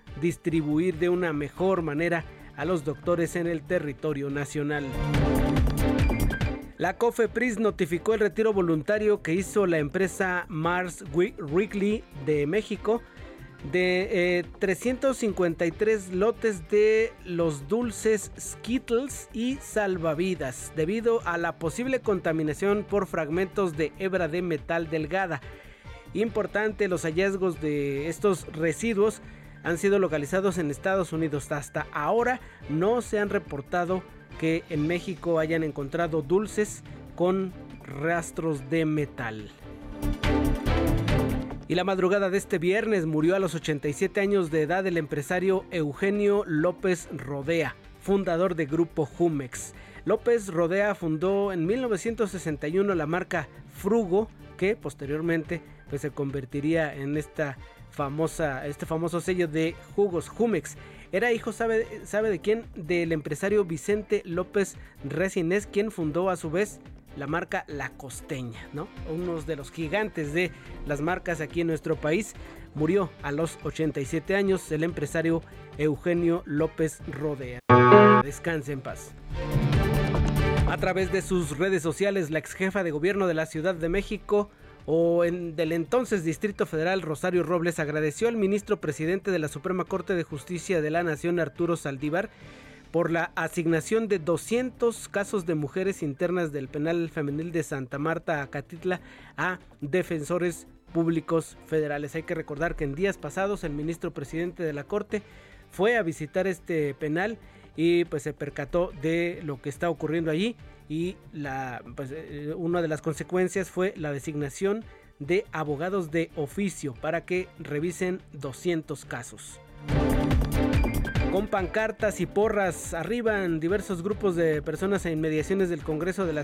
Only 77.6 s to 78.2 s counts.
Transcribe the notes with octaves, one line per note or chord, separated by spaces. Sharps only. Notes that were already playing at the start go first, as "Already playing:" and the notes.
B2
G#3